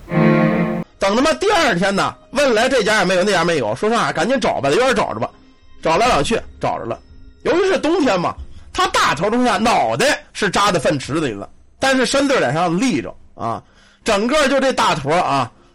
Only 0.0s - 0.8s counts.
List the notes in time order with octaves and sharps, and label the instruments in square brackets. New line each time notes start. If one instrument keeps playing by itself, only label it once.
[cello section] D#3 F3 A3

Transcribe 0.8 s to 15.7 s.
等他妈第二天呢，问来这家也没有，那家没有。说上哪？赶紧找吧，在院找着吧。找来找去找着了。由于是冬天嘛，他大头冲下，脑袋是扎在粪池子里了，但是身子在上立着啊，整个就这大坨啊，